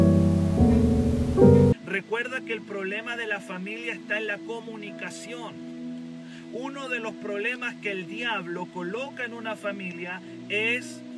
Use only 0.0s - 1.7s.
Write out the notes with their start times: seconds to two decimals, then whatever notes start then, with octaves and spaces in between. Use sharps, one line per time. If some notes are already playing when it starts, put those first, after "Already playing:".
Already playing: F#2 E3 G3 A#3 C#5
0.57 E1 D2 D3 A#3
1.37 G4
1.41 F#2 C#3 G3 B3 A#4